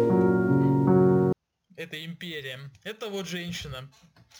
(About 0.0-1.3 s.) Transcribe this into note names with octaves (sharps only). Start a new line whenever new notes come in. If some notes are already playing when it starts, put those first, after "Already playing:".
Already playing: A#2 C#4 A#4
F#3
C#3
F#3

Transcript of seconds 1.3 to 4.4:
это империя, это вот женщина.